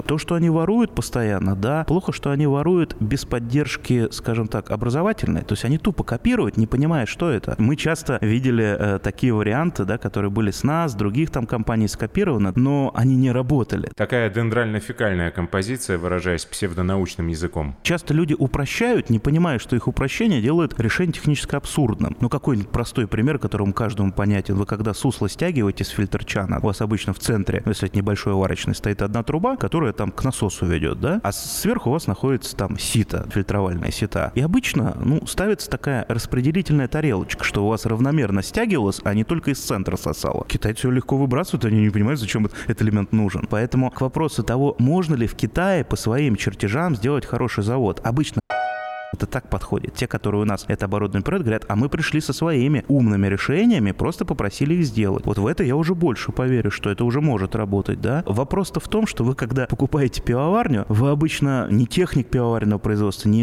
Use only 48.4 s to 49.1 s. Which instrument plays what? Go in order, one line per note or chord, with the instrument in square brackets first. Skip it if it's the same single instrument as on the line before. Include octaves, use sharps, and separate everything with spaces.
[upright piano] D#5 F#5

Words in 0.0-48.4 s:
То, что они воруют постоянно, да, плохо, что они воруют без поддержки, скажем так, образовательной. То есть они тупо копируют, не понимая, что это. Мы часто видели э, такие варианты, да, которые были с нас, других там компаний скопированы, но они не работали. Такая дендрально-фекальная композиция, выражаясь псевдонаучным языком. Часто люди упрощают, не понимая, что их упрощение делает решение технически абсурдным. Ну, какой-нибудь простой пример, которому каждому понятен. Вы когда сусло стягиваете с фильтр-чана, у вас обычно в центре, если это небольшой варочный, стоит одна труба, которая там к насосу ведет, да, а сверху у вас находится там сито, фильтровальная сита. И обычно, ну, ставится такая распределительная тарелочка, что у вас равномерно стягивалось, а не только из центра сосало. Китайцы ее легко выбрасывают, они не понимают, зачем этот элемент нужен. Поэтому к вопросу того, можно ли в Китае по своим чертежам сделать хороший завод, обычно